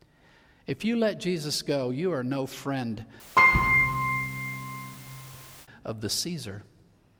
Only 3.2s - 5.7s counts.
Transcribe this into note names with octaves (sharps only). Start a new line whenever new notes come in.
C6 C7
C3 G3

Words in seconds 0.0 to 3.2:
If you let Jesus go, you are no friend